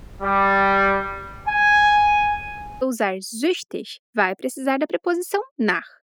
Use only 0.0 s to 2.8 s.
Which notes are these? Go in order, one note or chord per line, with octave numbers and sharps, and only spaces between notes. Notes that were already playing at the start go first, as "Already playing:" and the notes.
G3
G#5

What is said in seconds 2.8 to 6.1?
usar süchtig, vai precisar da preposição nach.